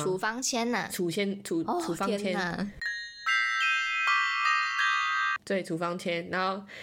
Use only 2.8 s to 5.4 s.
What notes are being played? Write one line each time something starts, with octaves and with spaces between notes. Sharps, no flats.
G#6 A#6
E6 G6 B6 C7 F7
D#7 E7 G7
C#6 D6 F6 B6 G7
D#6 A#6 E7 F7
G6 G#6 A#6 G7